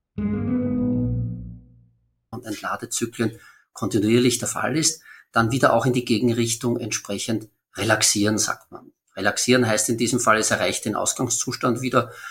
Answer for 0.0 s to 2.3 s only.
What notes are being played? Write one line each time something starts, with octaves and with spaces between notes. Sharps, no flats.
G2 G#3
G1 A#3
G1 B3
G#2
A#1
A#1